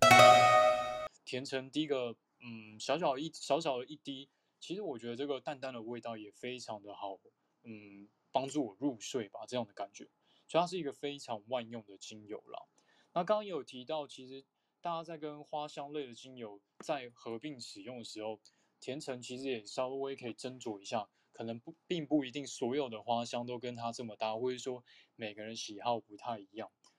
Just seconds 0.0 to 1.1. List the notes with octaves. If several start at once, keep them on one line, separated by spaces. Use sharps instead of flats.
E5
F#4
D#5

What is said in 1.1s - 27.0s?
甜橙滴个嗯小小一小小的一滴，其实我觉得这个淡淡的味道也非常的好，嗯，帮助我入睡吧这样的感觉，所以它是一个非常万用的精油啦。那刚刚也有提到，其实大家在跟花香类的精油在合并使用的时候。甜橙其实也稍微可以斟酌一下，可能不并不一定所有的花香都跟它这么搭，或者说每个人喜好不太一样。